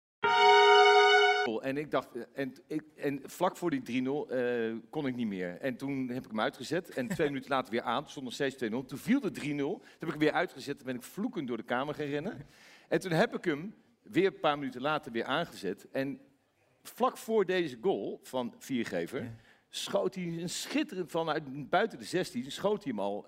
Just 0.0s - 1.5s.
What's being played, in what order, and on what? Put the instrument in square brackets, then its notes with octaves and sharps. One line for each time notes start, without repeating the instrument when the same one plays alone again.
[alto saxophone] G#4 [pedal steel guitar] A#4 [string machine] F#5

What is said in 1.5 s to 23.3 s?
3-0. En ik dacht, eh, en, ik, en vlak voor die 3-0 eh, kon ik niet meer. En toen heb ik hem uitgezet. En twee minuten later weer aan. Toen stond nog steeds 2-0. Toen viel de 3-0. Toen heb ik hem weer uitgezet. Toen ben ik vloekend door de kamer gaan rennen. En toen heb ik hem weer een paar minuten later weer aangezet. En vlak voor deze goal van Viergever... schoot hij een schitterend vanuit buiten de 16. Schoot hij hem al.